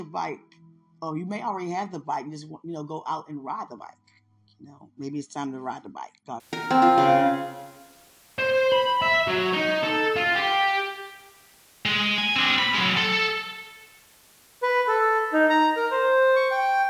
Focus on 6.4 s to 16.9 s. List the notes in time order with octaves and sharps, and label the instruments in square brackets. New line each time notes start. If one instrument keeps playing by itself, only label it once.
[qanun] A#4
C4
F4
C#3
[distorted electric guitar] C5
B5
E5
F#3
D#4
A4
F4
G4
G#3
G#5
C4 D4
B5
F#3 G#3
A4
[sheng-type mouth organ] B4
A4
D#4
A#5
A#4
C5
C#6
G5